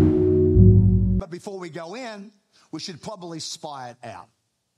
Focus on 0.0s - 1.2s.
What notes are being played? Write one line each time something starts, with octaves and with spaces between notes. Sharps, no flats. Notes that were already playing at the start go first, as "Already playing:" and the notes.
Already playing: F#2 D#3 A#3 D#4 F#4
A#1 G#2 F#3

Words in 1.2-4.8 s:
but before we go in, we should probably spy it out.